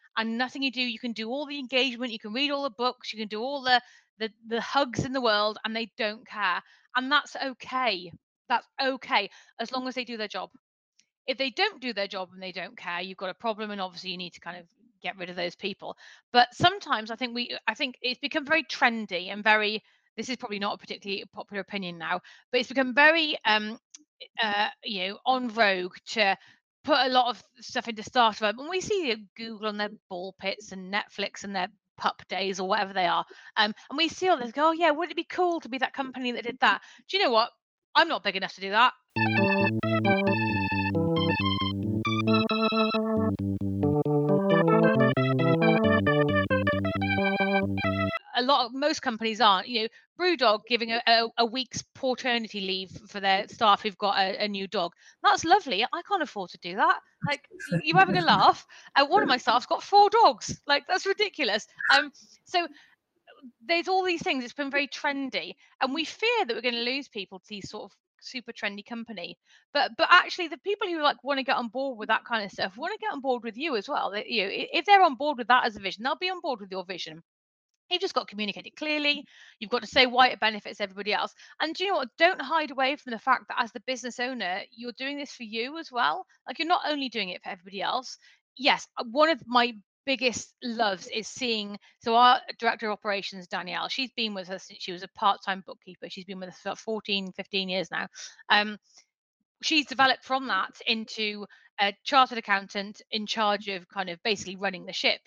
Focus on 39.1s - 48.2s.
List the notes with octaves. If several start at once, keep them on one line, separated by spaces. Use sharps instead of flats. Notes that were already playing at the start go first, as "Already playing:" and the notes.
A2 A5
G5
G3 A5
A2
A2 E5
G3 G5
A2 A5
G2
G2
E3
G2 C6
A5
G2 C6
G2
A2
A2 D6
A3 E6
A3 E6
A3
A3
G2
G2
G2
D3
D3
G3
E3 D5
A3 A4
C5
C3
D5
C3 E5
E3 E5
A3 G5
G2 D5
D3 D5
G2 D5
G2 C5
D5
G2
E5
G2
G5
G3
G3
G2
G5
G2 E5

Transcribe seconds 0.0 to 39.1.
And nothing you do, you can do all the engagement, you can read all the books, you can do all the the, the hugs in the world, and they don't care. And that's okay that's okay as long as they do their job. If they don't do their job and they don't care, you've got a problem, and obviously you need to kind of get rid of those people. But sometimes I think we, I think it's become very trendy and very. This is probably not a particularly popular opinion now, but it's become very, um, uh, you know, on vogue to put a lot of stuff into starter. And we see Google on their ball pits and Netflix and their pup days or whatever they are. Um, and we see all this go, oh yeah, would it be cool to be that company that did that? Do you know what? I'm not big enough to do that.